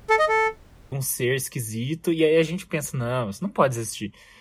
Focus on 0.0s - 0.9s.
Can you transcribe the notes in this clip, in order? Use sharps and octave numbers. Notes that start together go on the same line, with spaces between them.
A4
D#5
A4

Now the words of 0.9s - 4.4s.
um ser esquisito, e aí a gente pensa, não, isso não pode existir.